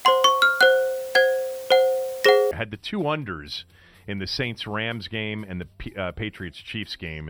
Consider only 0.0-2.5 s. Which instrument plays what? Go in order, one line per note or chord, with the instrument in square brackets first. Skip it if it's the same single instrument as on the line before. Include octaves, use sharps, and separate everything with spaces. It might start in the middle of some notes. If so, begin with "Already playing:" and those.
[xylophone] C5 F#5 C6
C#6
F6
C5 F#5 F#6
C5 F#5 G#6
C5 F#5
G#4 C5 F#5 A#6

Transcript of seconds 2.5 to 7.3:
I had the two unders in the Saints Rams game and the P- uh, Patriots Chiefs game.